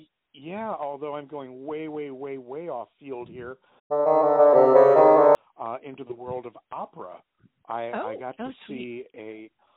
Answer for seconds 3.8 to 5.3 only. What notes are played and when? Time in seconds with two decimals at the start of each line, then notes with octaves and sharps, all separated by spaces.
3.91 D3
4.06 D#3
4.22 D3
4.38 D3
4.54 C3
4.75 C#3
4.96 D#3
5.17 D3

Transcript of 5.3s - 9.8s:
uh, into the world of opera. I, Oh, I got oh, to see a